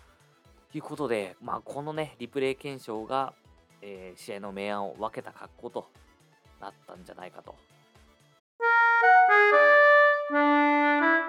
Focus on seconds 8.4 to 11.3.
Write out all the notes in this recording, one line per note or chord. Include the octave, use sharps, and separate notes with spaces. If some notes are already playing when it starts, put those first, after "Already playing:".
A#4
F#5
G#4
D5
D4
E4